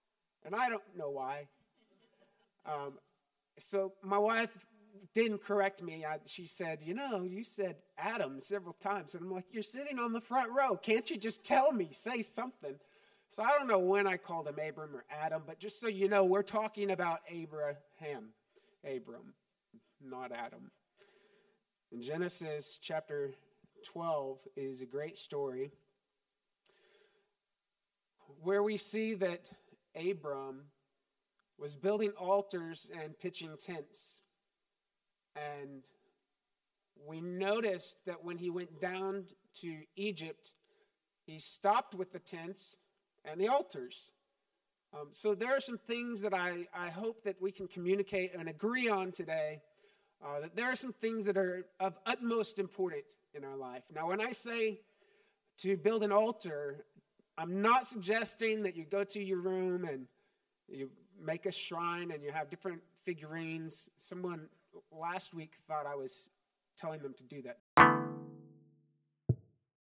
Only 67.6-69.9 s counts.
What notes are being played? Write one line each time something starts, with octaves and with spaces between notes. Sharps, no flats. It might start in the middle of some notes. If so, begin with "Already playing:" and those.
D3 E3 A3 B3